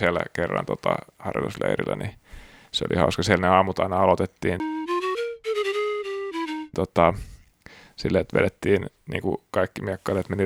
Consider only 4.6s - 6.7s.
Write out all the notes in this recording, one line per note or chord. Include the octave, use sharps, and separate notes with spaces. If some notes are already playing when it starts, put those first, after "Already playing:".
Already playing: D#4
F4
F#4
A#4
A4
G#4
G4
G#4
G4
E4
D#4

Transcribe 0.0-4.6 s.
siellä kerran tota, harjoitusleirillä, niin se oli hauska. Siellä ne aamut aina aloitettiin